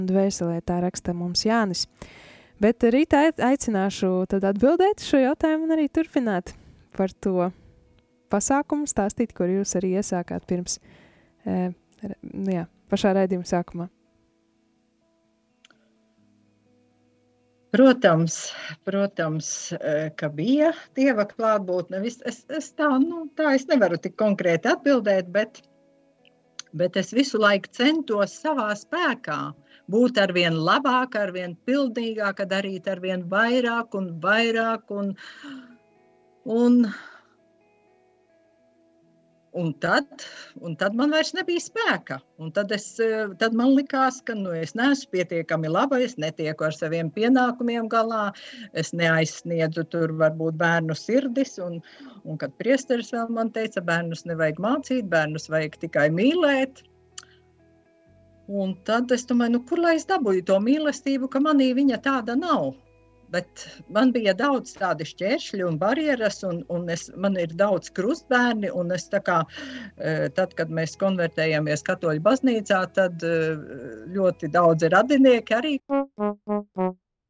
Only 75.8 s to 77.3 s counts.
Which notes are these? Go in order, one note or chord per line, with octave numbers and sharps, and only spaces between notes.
C#4
G#3
G#3
F#3